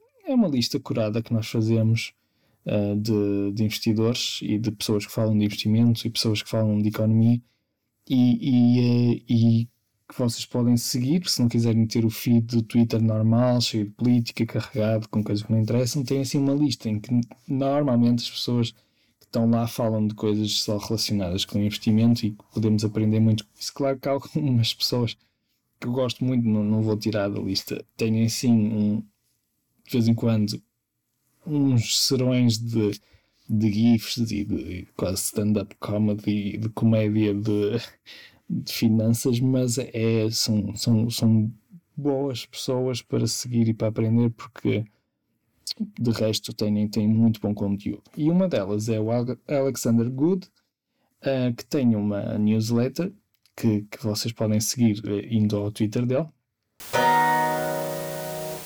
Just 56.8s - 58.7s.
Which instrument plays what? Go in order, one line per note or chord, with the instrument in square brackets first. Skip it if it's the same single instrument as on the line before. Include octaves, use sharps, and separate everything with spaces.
[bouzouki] D#3 F#3 B3 D#4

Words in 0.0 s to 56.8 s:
É uma lista curada que nós fazemos uh, de, de, investidores e de pessoas que falam de investimentos e pessoas que falam de economia e, e, uh, e que vocês podem seguir, se não quiserem ter o feed do Twitter normal, cheio de política, carregado com coisas que não interessam, tem assim uma lista em que normalmente as pessoas que estão lá falam de coisas só relacionadas com investimento e podemos aprender muito com isso. Claro que há algumas pessoas que eu gosto muito, não, não vou tirar da lista. Tenho assim, um, de vez em quando, uns serões de, de GIFs e de quase stand-up comedy, de comédia de, de finanças, mas é, são, são, são boas pessoas para seguir e para aprender porque de resto têm, têm muito bom conteúdo. E uma delas é o Alexander Good, uh, que tem uma newsletter que, que vocês podem seguir eh, indo ao Twitter dele.